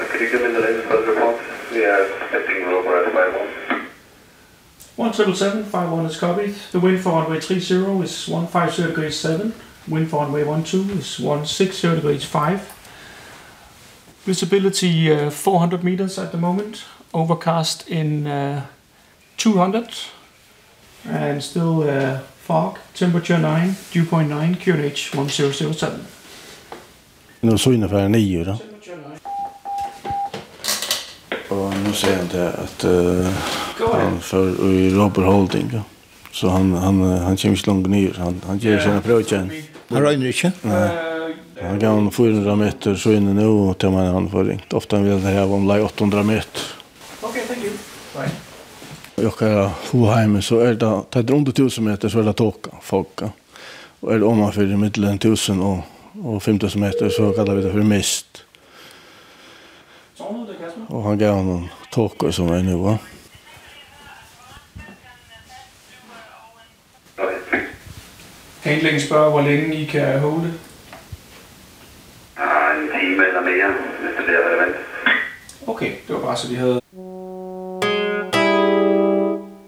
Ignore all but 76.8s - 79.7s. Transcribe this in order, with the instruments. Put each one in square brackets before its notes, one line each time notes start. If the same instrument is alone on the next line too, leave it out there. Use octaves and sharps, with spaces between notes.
[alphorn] F#3
[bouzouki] G#3
[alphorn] G3 [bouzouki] E4 G#4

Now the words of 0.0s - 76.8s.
One triple seven five one is copied. The wind for runway three zero is one five zero degrees seven. Wind for runway one two is one six zero degrees five. Visibility uh, 400 meters at the moment. Overcast in uh, 200. And still uh, fog. Temperature 9, dew point 9, QNH 1007. Nu så ungefär 9 då. Och nu säger han det att uh, han för i Robert Holding. Ja. Så han han han kommer inte långt ner. Han han ger sina prövtjän. Han rör inte. Nej. Han gav han 400 meter så inne nu och till man han får ringt. Ofta vill det här om 800 meter. Okej, okay, thank you. Bye. Jag kan få så är det tar runt 1000 meter så är det tåka folk. Och är det om man för i mitten 1000 och och 5000 meter så kallar vi det för mist. Och han gav honom tåka som är nu va. Kan ikke længe spørge, hvor længe I kan holde? time eller mere, hvis det bliver relevant. Okay, det var bare så vi havde